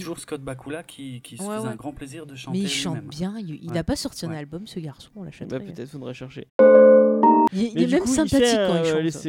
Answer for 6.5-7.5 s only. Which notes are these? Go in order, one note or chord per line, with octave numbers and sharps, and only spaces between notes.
A3 D4 A4 C5
D5
A#3 D#4 G4 A#5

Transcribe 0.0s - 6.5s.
toujours Scott Bakula qui, qui se faisait ouais. un grand plaisir de chanter Mais il chante bien. Il, il Ouais. a pas sorti un Ouais. album, ce garçon. On Bah, l'achèterait. peut-être faudrait chercher.